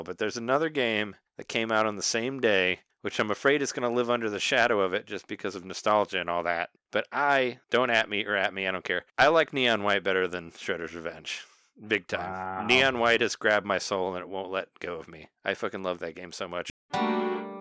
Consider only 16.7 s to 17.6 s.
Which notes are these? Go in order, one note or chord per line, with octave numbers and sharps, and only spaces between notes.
G3 A3 A#3 D4 F#4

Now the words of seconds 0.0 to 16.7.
But there's another game that came out on the same day, which I'm afraid is going to live under the shadow of it just because of nostalgia and all that. But I don't at me or at me. I don't care. I like Neon White better than Shredder's Revenge. Big time. Wow. Neon White has grabbed my soul and it won't let go of me. I fucking love that game so much.